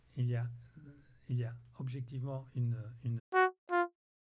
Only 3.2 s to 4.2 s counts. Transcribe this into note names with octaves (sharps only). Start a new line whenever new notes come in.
F#4
F4